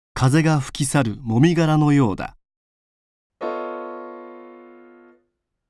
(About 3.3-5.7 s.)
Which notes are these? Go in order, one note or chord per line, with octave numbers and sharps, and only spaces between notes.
B3 F4 A4 C#5 D#5